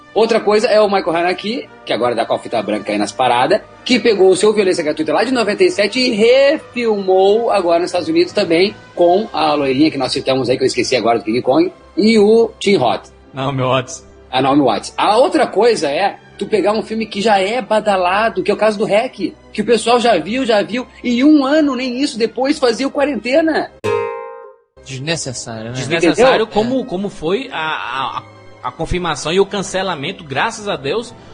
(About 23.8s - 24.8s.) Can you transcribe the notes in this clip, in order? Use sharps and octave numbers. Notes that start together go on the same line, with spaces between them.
G#4 A#4 C5